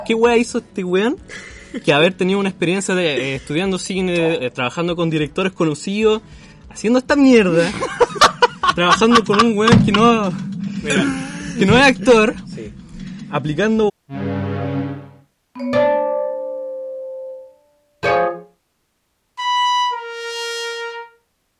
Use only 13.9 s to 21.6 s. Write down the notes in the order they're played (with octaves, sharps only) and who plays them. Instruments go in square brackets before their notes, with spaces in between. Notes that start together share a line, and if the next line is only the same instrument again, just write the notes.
[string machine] G2 C#3
[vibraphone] B3 C#5
[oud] D4 [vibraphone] C5
[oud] F3 G#4 C#5
[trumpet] B5
A#4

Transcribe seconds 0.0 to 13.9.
qué wea hizo este weón. Que haber tenido una experiencia de eh, estudiando cine, eh, trabajando con directores conocidos, haciendo esta mierda, trabajando con un weón que no, que no es actor, aplicando